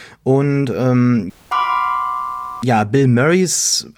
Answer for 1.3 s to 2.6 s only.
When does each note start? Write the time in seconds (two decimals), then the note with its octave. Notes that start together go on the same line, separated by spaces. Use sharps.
1.51 F#5 B5 C6 D6 F6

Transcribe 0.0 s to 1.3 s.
Und ähm,